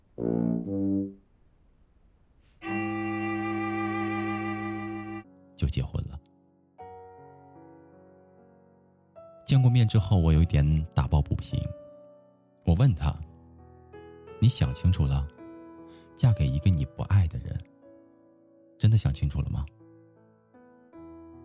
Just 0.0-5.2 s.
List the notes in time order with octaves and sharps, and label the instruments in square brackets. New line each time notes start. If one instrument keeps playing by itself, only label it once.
[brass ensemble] A#1
G2
[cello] G#2 G4 [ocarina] E4